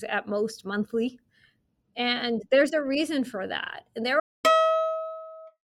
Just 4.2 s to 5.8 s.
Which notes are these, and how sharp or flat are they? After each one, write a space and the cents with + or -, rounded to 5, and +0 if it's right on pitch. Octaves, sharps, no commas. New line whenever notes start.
E5 -45